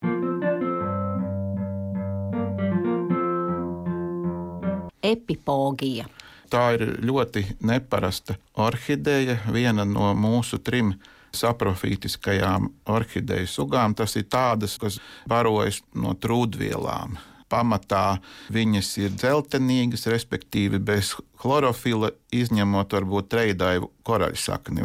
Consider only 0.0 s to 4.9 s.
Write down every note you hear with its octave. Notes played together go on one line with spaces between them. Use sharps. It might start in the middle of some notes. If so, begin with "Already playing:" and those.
F3 A#3
C4
F3 D4
C4
G2
G2
G2
G2
G2 A#3
G3
F3
A#3
F3 C4
F2
F3
F2
F2 G3